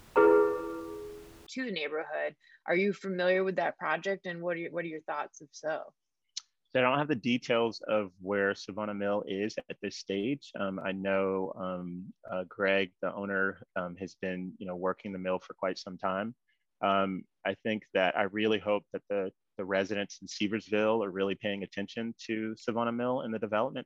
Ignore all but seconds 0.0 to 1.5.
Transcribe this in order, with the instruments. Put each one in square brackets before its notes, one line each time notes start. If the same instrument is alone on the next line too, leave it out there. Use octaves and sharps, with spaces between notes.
[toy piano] E4 G#4 B4 A#5